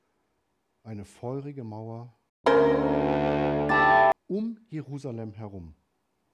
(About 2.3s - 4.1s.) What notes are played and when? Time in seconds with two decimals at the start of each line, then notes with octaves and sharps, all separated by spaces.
2.46 D2 C#4 A#4 C5
3.69 E4 G4 E5 A5 A6